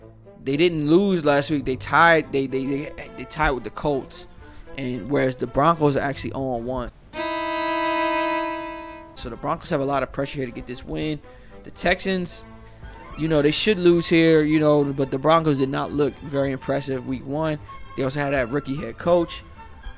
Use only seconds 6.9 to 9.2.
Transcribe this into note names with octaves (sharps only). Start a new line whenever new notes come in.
D#4 E4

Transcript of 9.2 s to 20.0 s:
So the Broncos have a lot of pressure here to get this win. The Texans, you know, they should lose here. You know, but the Broncos did not look very impressive week one. They also had that rookie head coach.